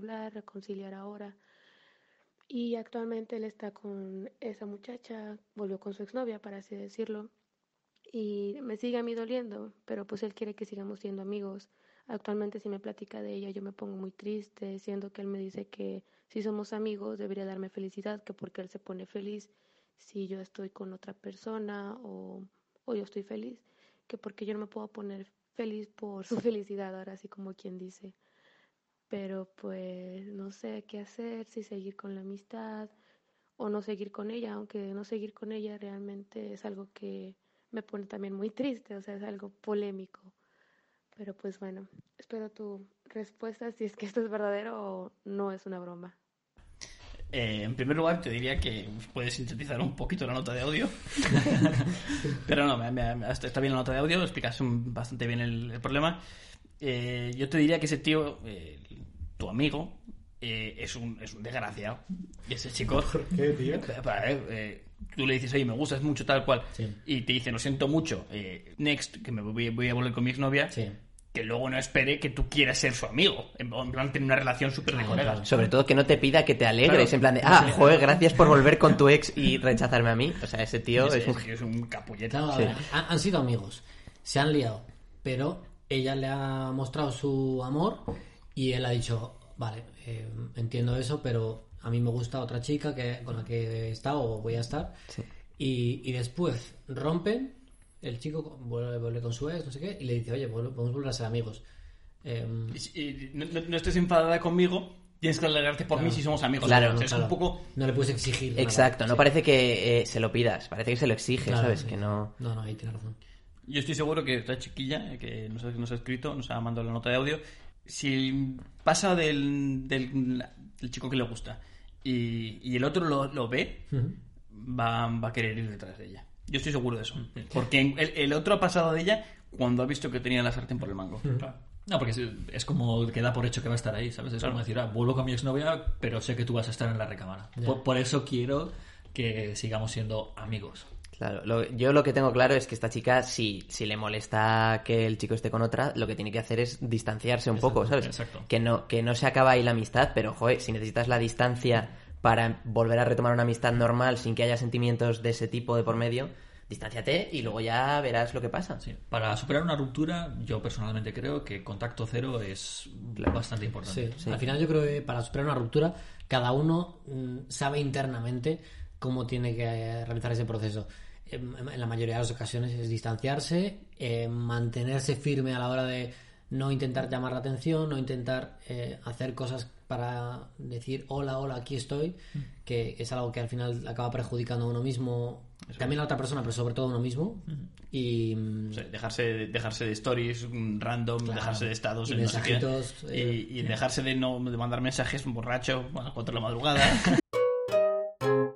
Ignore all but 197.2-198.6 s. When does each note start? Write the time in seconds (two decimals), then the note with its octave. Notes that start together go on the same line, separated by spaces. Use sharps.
197.33 B4 C#5
197.68 G3 D#5
198.21 C3 C4 G#4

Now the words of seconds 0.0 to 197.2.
hablar, reconciliar ahora. Y actualmente él está con esa muchacha, volvió con su exnovia, para así decirlo. Y me sigue a mí doliendo, pero pues él quiere que sigamos siendo amigos. Actualmente si me platica de ella yo me pongo muy triste, siendo que él me dice que si somos amigos debería darme felicidad, que porque él se pone feliz si yo estoy con otra persona o, o yo estoy feliz, que porque yo no me puedo poner feliz por su felicidad, ahora así como quien dice. Pero pues no sé qué hacer, si seguir con la amistad o no seguir con ella, aunque no seguir con ella realmente es algo que me pone también muy triste, o sea, es algo polémico. Pero pues bueno, espero tu respuesta si es que esto es verdadero o no es una broma. Eh, en primer lugar, te diría que puedes sintetizar un poquito la nota de audio. Pero no, me- me- está bien la nota de audio, explicas un- bastante bien el, el problema. Eh, yo te diría que ese tío, eh, tu amigo, eh, es, un, es un desgraciado. Y ese chico. qué, tío? Eh, eh, tú le dices, oye, me gustas mucho, tal cual. Sí. Y te dice, lo siento mucho, eh, next, que me voy, voy a volver con mi exnovia. Sí. Que luego no espere que tú quieras ser su amigo. En plan, tener una relación súper de Ah, colegas. claro. Sobre todo que no te pida que te alegres, Claro. en plan de, ah, joder, gracias por volver con tu ex y rechazarme a mí. O sea, ese tío Ese- es un... ese tío es un capulleta. Claro, a Sí. ver, han, han sido amigos, se han liado, pero ella le ha mostrado su amor y él ha dicho, vale, eh, entiendo eso, pero a mí me gusta otra chica que con la que he estado o voy a estar. Y, y después rompen, el chico vuelve, vuelve con su ex, no sé qué, y le dice, oye, vuelve- podemos volver a ser amigos. Em, Y- y no, estés enfadada conmigo, tienes que alegrarte por Claro. mí si somos amigos. Claro, O sea, es claro, un poco... No le puedes exigir. nada. Exacto, no Sí. parece que eh, se lo pidas, parece que se lo exige, Claro, ¿sabes? sí. Que no... No, no, ahí tiene razón. Yo estoy seguro que esta chiquilla eh, que nos ha, nos ha escrito, nos ha mandado la nota de audio, si pasa del, del, del chico que le gusta y, y el otro lo, lo ve, va, va a querer ir detrás de ella. Yo estoy seguro de eso. Porque el, el otro ha pasado de ella cuando ha visto que tenía la sartén por el mango. Claro. No, porque es, es como que da por hecho que va a estar ahí, ¿sabes? Es Claro. como decir, ah, vuelvo con mi exnovia, pero sé que tú vas a estar en la recámara. Por, por eso quiero que sigamos siendo amigos. Claro, lo- yo lo que tengo claro es que esta chica, si, si le molesta que el chico esté con otra, lo que tiene que hacer es distanciarse un poco, ¿sabes? exacto. Que no, que no se acaba ahí la amistad, pero joder, si necesitas la distancia para volver a retomar una amistad normal sin que haya sentimientos de ese tipo de por medio, distánciate y luego ya verás lo que pasa. Sí. Para superar una ruptura, yo personalmente creo que contacto cero es bastante importante. Sí, Al final yo creo que para superar una ruptura, cada uno mm, sabe internamente cómo tiene que eh, realizar ese proceso. En, en la mayoría de las ocasiones es distanciarse, eh, mantenerse firme a la hora de no intentar llamar la atención, no intentar eh, hacer cosas para decir hola, hola, aquí estoy, que es algo que al final acaba perjudicando a uno mismo, también a otra persona, pero sobre todo a uno mismo. Y mm, O sea, dejarse, dejarse de stories mm, random, Claro. dejarse de estados Y en no sé qué, mensajitos, eh, y, y dejarse de no de mandar mensajes borracho a las 4 de la madrugada,